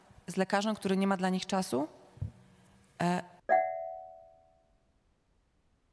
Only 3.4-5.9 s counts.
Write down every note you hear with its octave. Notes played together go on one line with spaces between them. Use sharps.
D5 E5 F#5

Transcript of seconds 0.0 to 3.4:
z lekarzem, który nie ma dla nich czasu e,